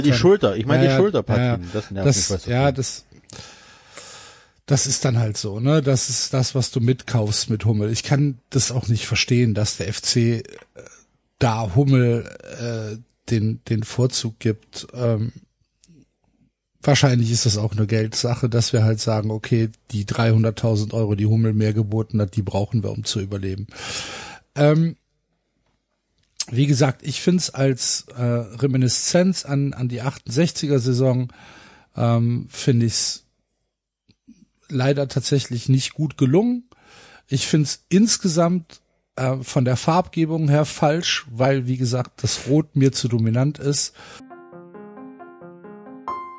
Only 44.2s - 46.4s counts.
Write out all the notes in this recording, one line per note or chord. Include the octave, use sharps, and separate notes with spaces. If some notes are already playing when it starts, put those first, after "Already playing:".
Already playing: C4
F4
F3
G#3
C4
F4
F3
G#3
C4
F4 C6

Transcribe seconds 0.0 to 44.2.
die Schulter, ich meine die Schulterpartien, ja, das nervt das, mich ja, das, das ist dann halt so, ne? Das ist das, was du mitkaufst mit Hummel. Ich kann das auch nicht verstehen, dass der FC äh, da Hummel äh, den den Vorzug gibt. Ähm, wahrscheinlich ist das auch eine Geldsache, dass wir halt sagen, okay, die 300.000 Euro, die Hummel mehr geboten hat, die brauchen wir, um zu überleben. Ähm, wie gesagt, ich find's als äh, Reminiszenz an, an die 68er Saison, ähm, finde ich's leider tatsächlich nicht gut gelungen. Ich find's insgesamt äh, von der Farbgebung her falsch, weil, wie gesagt, das Rot mir zu dominant ist.